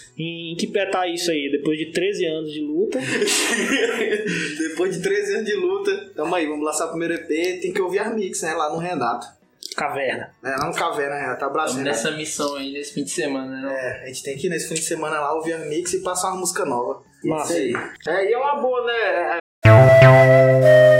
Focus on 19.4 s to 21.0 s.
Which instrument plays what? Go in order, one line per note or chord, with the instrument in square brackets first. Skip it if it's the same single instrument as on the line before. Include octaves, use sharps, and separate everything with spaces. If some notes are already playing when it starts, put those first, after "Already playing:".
[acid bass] A2 [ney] E5
[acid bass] C3
C3
[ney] D#5